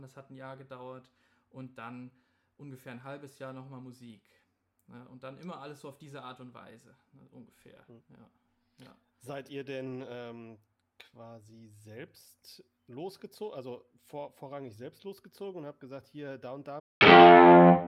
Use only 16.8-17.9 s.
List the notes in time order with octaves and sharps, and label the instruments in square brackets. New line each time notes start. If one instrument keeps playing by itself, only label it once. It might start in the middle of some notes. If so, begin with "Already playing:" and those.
[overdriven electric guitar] F2 G#2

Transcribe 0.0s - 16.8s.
Das hat ein Jahr gedauert. Und dann ungefähr ein halbes Jahr nochmal Musik. Ne? Und dann immer alles so auf diese Art und Weise, ne? ungefähr. Hm. Ja. Ja. Seid ihr denn ähm, quasi selbst losgezogen, also vor, vorrangig selbst losgezogen und habe gesagt, hier, da und da